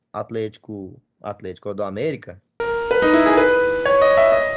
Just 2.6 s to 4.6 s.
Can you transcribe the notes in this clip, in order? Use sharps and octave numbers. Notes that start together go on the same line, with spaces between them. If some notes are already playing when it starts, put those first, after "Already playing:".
Already playing: A#4
B4
D#4
E4
G#4
B4
C#5
D#5
E5
D#5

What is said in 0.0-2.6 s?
Atlético, Atlético do América,